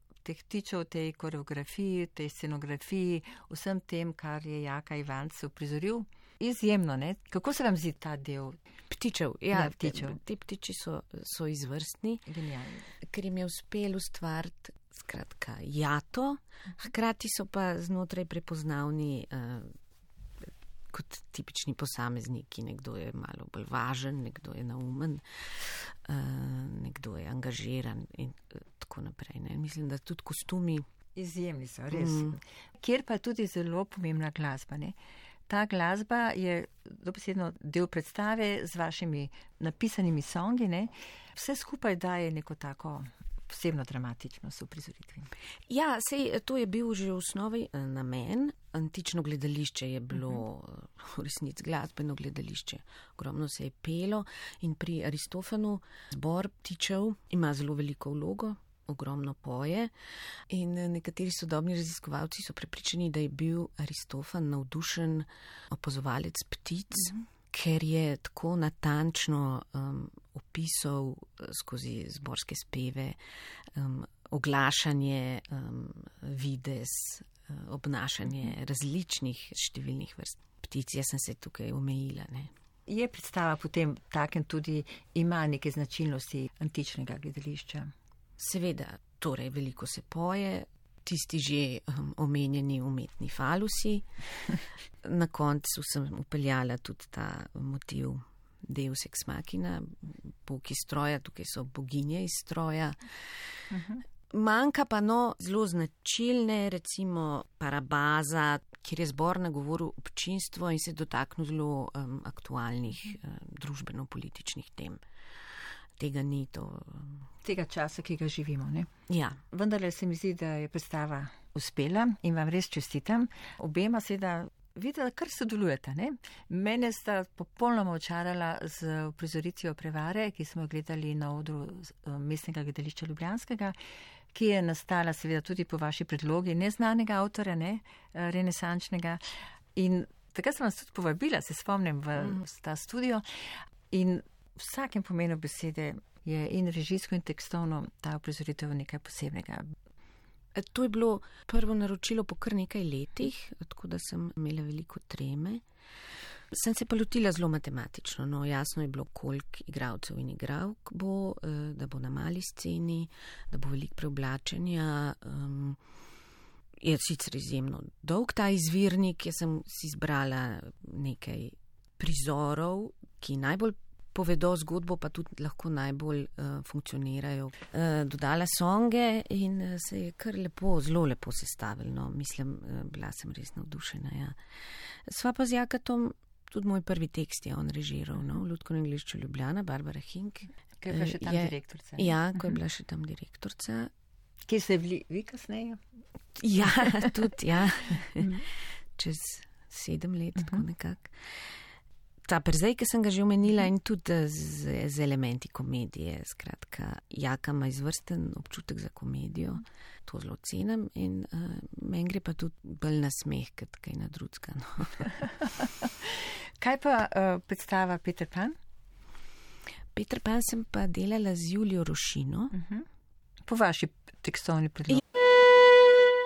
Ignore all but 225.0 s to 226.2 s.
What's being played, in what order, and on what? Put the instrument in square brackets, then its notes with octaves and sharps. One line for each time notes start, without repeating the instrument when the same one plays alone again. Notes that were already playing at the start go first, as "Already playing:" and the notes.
[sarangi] B4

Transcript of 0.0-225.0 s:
teh ptičev, tej koreografiji, tej scenografiji, vsem tem, kar je Jaka Ivanc uprizoril, izjemno. Ne? Kako se vam zdi ta del? Ptičev, ja, ja ptičev. Ti ptiči so, so izvrstni, Genialni. ker jim je uspelo ustvariti. Skratka, jato, hkrati so pa znotraj prepoznavni uh, kot tipični posamezniki. Nekdo je malo bolj važen, nekdo je naumen, uh, nekdo je angažiran in uh, tako naprej. Ne. Mislim, da tudi kostumi. Izjemni so, res. Mm. Kjer pa je tudi zelo pomembna glasba. Ne? Ta glasba je dobesedno del predstave z vašimi napisanimi songi. Ne? Vse skupaj daje neko tako posebno dramatičnost v prizoritvi. Ja, sej, to je bil že v osnovi eh, namen. Antično gledališče je bilo uh -huh. v resnici glasbeno gledališče. Ogromno se je pelo in pri Aristofanu zbor ptičev ima zelo veliko vlogo. Ogromno poje in eh, nekateri sodobni raziskovalci so prepričani, da je bil Aristofan navdušen opazovalec ptic, mm -hmm ker je tako natančno um, opisal uh, skozi zborske speve um, oglašanje, um, vides, uh, obnašanje različnih številnih vrst ptic. Jaz sem se tukaj omejila. Ne. Je predstava potem takem tudi ima neke značilnosti antičnega gledališča? Seveda, torej veliko se poje, tisti že um, omenjeni umetni falusi. Na koncu sem upeljala tudi ta motiv Deus ex machina, bog iz stroja, tukaj so boginje iz stroja. Uh -huh. Manjka pa no zelo značilne, recimo parabaza, kjer je zbor nagovoril občinstvo in se dotaknil zelo um, aktualnih uh, družbeno-političnih tem tega ni. To... Tega časa, ki ga živimo. Ja. Vendar se mi zdi, da je predstava uspela in vam res čestitam. Obema seveda. Videla, kar sodelujete. Ne? Mene sta popolnoma očarala z uprizoritvijo prevare, ki smo jo gledali na odru eh, mestnega gledališča Ljubljanskega, ki je nastala seveda tudi po vaši predlogi neznanega avtora, ne? Eh, renesančnega. In takrat sem vas tudi povabila, se spomnim, v mm. ta studio. In vsakem pomenu besede je in režijsko in tekstovno ta uprizoritev nekaj posebnega. E, to je bilo prvo naročilo po kar nekaj letih, tako da sem imela veliko treme. Sem se pa lotila zelo matematično. No, jasno je bilo, koliko igralcev in igralk bo, e, da bo na mali sceni, da bo veliko preoblačenja. Um, je sicer izjemno dolg ta izvirnik, jaz sem si izbrala nekaj prizorov, ki najbolj povedo zgodbo, pa tudi lahko najbolj uh, funkcionirajo. Uh, dodala songe in uh, se je kar lepo, zelo lepo sestavilo. No. Mislim, uh, bila sem res navdušena. Ja. Sva pa z Jakatom, tudi moj prvi tekst je on režiral, no, v Ljudsko anglišču Ljubljana, Barbara Hink. Kaj je bila še tam je, direktorica? Ja, ko je bila še tam direktorica. Kje ste bili vi kasneje? Ja, tudi, ja. Mhm. Čez sedem let, uh -huh. tako mhm. nekako ta prezej, ki sem ga že omenila in tudi z, z elementi komedije. Skratka, Jaka ima izvrsten občutek za komedijo, to zelo cenim in uh, meni gre pa tudi bolj na smeh, kot kaj na drugega. No. kaj pa uh, predstava Peter Pan? Peter Pan sem pa delala z Julijo Rošino. Uh mhm. -huh. Po vaši tekstovni predlogi.